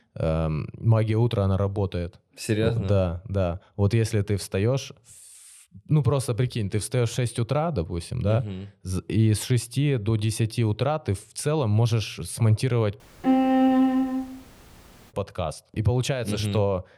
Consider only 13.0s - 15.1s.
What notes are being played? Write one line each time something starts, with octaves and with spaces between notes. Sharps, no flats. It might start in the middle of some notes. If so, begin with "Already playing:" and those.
C4